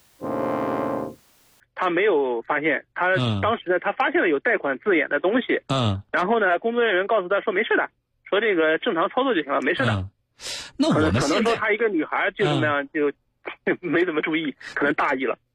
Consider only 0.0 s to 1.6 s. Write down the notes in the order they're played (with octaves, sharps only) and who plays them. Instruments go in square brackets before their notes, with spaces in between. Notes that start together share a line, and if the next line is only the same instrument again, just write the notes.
[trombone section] D#2 A2 C3 C#4 D4 C5